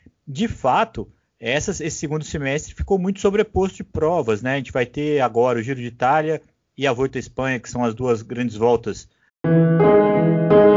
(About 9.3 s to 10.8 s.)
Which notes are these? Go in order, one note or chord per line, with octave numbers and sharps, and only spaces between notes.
E3
G#3 D#4 G#4
E3
G#3 D#4 G#4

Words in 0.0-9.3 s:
De fato, esse segundo semestre ficou muito sobreposto de provas, né? A gente vai ter agora o Giro de Itália e a Volta à Espanha, que são as duas grandes voltas